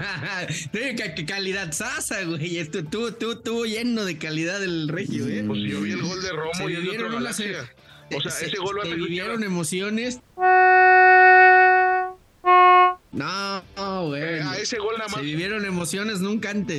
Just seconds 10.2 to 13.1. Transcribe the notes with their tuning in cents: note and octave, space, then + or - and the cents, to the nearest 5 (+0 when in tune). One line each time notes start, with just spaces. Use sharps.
F#4 +0
F#4 -35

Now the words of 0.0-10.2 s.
Ca- calidad sasa, güey. Esto tú, tú, tú lleno de calidad el regio, eh. Pues yo vi el gol de Romo Se y el otro Galaxia. O sea, se- ese gol se hace vivieron emociones.